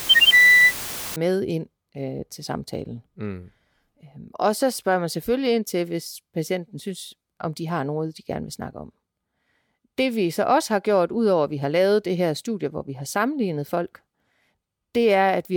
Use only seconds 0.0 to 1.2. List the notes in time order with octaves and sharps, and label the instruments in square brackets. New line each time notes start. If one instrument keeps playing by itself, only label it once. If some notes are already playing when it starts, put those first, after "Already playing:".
[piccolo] G7
A#6
F7
G7
B6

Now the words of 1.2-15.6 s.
med ind øh, til samtalen. Mm. Øhm, og så spørger man selvfølgelig ind til, hvis patienten synes, om de har noget, de gerne vil snakke om. Det vi så også har gjort, udover at vi har lavet det her studie, hvor vi har sammenlignet folk, det er, at vi